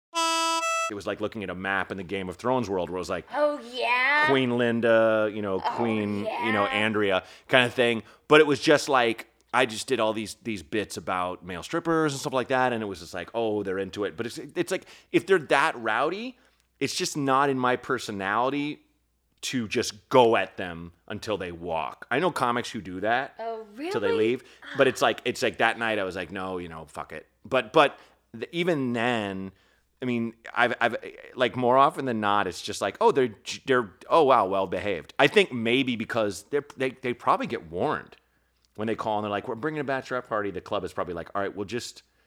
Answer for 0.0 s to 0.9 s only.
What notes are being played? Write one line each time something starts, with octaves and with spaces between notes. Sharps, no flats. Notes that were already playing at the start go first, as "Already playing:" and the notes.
E4
E5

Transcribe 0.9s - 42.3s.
It was like looking at a map in the game of thrones world where it was like Oh yeah. queen linda you know oh, queen you know andrea kind of thing. But it was just like i just did all these these bits about male strippers and stuff like that and it was just like oh they're into it. But it's it's like if they're that rowdy it's just not in my personality to just go at them until they walk i know comics who do that Oh till they leave. But it's like it's like that night I was like, no, you know, fuck it. But but th- even then, I mean, I've I've like more often than not, it's just like, oh, they're they're oh wow, well behaved. I think maybe because they're they they probably get warned when they call and they're like, we're bringing a bachelorette party. The club is probably like, all right, we'll just